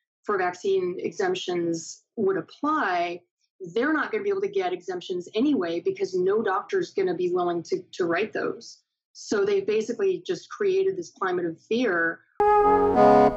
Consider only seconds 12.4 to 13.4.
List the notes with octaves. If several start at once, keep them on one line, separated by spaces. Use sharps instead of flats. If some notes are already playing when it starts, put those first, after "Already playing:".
Already playing: G#4
F#2
C#3 G#3 B3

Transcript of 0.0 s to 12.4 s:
for vaccine exemptions would apply, they're not going to be able to get exemptions anyway because no doctor is going to be willing to, to write those. So they basically just created this climate of fear